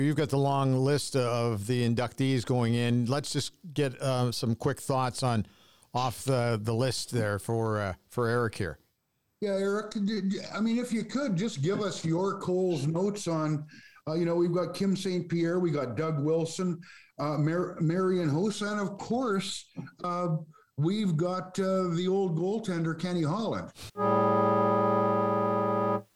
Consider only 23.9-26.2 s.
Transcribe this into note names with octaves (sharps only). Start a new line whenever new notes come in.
A2 G3 G#4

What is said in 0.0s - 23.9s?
You've got the long list of the inductees going in. Let's just get uh, some quick thoughts on off the, the list there for uh, for Eric here. Yeah, Eric. I mean, if you could just give us your Cole's notes on. Uh, you know, we've got Kim St. Pierre, we got Doug Wilson, uh, Mar- Marian Hossa, and of course, uh, we've got uh, the old goaltender Kenny Holland.